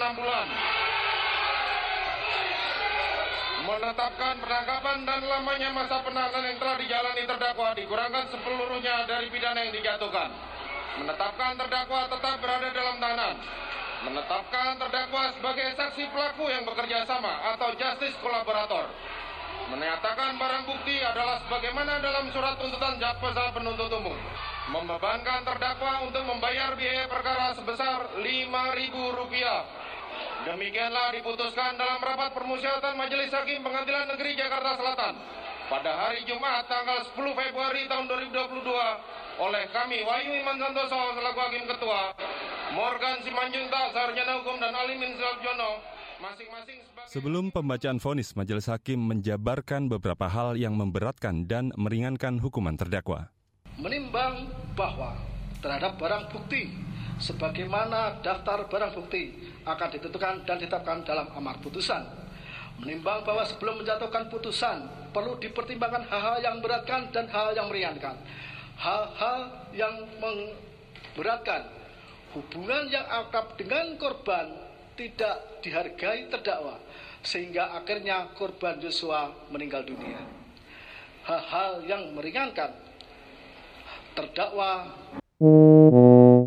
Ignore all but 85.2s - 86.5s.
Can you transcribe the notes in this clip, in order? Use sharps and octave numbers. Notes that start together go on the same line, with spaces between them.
D#3
B2